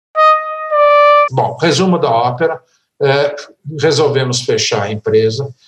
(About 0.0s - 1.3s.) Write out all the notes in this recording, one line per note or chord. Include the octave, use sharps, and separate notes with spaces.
D#5
D5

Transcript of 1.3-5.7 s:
Bom, resumo da ópera, é, resolvemos fechar a empresa,